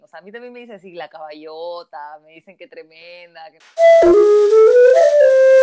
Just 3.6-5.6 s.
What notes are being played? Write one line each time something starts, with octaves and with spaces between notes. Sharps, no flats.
E5
F4
G#4
A4
B4
C5
E5
D5
C5